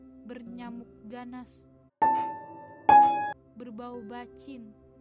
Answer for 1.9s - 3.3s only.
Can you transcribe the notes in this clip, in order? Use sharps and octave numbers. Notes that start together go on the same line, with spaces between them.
A5
G#5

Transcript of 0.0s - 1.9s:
bernyamuk ganas,